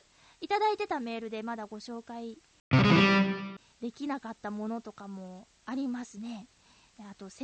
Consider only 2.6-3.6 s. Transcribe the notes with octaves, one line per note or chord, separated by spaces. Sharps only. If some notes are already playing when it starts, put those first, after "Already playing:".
C3
G3
G#3
E3
G3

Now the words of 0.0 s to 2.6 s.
いただいてたメールでまだご紹介